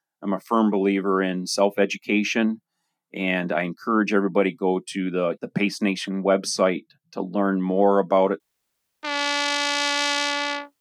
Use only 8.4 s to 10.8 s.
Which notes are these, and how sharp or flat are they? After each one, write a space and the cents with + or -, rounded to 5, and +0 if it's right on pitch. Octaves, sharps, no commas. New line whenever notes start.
D4 -35